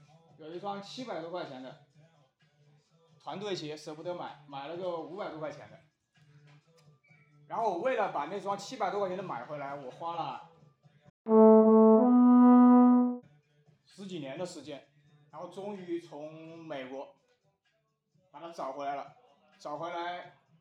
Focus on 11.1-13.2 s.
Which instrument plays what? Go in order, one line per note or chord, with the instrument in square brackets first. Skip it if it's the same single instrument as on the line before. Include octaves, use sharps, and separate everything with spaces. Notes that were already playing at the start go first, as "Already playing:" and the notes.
[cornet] A3
A3
B3